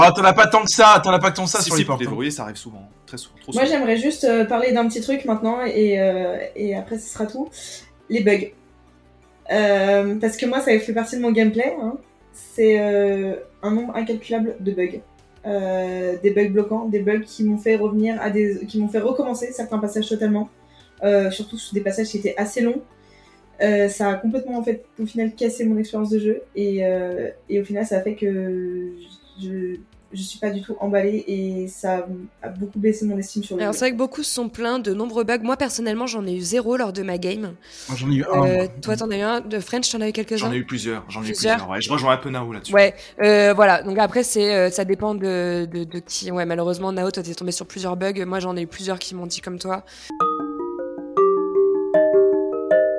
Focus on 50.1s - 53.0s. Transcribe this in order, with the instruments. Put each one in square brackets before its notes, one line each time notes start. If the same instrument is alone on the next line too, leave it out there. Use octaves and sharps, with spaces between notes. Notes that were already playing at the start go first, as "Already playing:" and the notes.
Already playing: [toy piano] D#4
A#4 D#6
D4
F4
C5
D4
G4 D6
D#4
G4
D#4
D#4 D#5
G4
D#4
A#4
C5 D#5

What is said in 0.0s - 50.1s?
Ah, t'en as pas tant que ça, t'en as pas tant que ça si, sur si, les portes. hein. ça arrive souvent, très souvent, trop Moi, souvent. j'aimerais juste euh, parler d'un petit truc maintenant et, euh, et après, ce sera tout. Les bugs. Euh, parce que moi, ça fait partie de mon gameplay. hein. C'est euh, un nombre incalculable de bugs. Euh, des bugs bloquants, des bugs qui m'ont fait revenir à des, qui m'ont fait recommencer certains passages totalement. Euh, surtout sur des passages qui étaient assez longs. Euh, ça a complètement en fait au final cassé mon expérience de jeu et, et au final ça a fait que je, je suis pas du tout emballée et ça a beaucoup baissé mon estime sur le Alors jeu. c'est vrai que beaucoup se sont plaints de nombreux bugs. Moi personnellement j'en ai eu zéro lors de ma game. Moi, J'en ai eu un. Euh, toi t'en as eu un. De French t'en as eu quelques-uns? J'en ai eu plusieurs, j'en ai eu Plusieurs. plusieurs. Ouais, je rejoins un peu Nao là-dessus. Ouais, euh, voilà. Donc après, c'est, euh, ça dépend de, de, de qui. Ouais, malheureusement, Nao, toi, t'es tombé sur plusieurs bugs. Moi, j'en ai eu plusieurs qui m'ont dit comme toi.